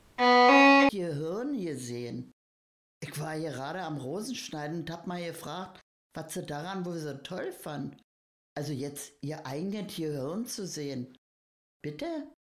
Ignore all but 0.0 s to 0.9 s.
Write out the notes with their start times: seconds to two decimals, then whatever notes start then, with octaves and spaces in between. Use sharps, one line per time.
0.19 B3
0.49 C#4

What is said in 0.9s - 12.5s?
Gehirn gesehen. Ich war gerade am Rosenschneiden und hab mal gefragt, was sie daran wohl so toll fand. Also jetzt ihr eigenes Gehirn zu sehen. Bitte?